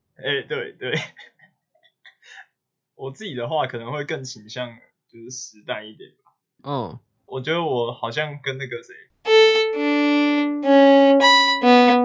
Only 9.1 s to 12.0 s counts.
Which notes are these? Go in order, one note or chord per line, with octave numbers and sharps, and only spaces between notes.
A4
D4
C#4
B5
B3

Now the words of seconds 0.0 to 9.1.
哎、欸，对对。我自己的话可能会更倾向就是实弹一点吧。哦，我觉得我好像跟那个谁，